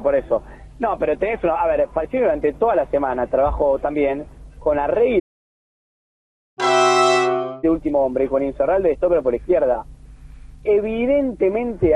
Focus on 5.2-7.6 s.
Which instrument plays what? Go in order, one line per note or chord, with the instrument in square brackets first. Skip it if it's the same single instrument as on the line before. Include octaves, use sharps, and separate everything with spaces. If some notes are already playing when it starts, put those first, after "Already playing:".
[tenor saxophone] C3 [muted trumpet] F#4 [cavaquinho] B4 G5 [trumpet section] C5 E5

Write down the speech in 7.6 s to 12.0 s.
de último hombre y con Insorralde de stopper por izquierda. Evidentemente